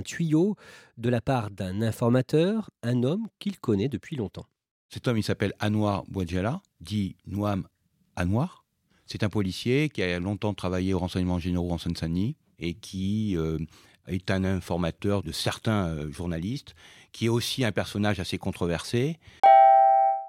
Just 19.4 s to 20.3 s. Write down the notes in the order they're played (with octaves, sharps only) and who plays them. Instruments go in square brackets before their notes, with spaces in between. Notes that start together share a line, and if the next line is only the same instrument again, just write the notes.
[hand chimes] E5 G5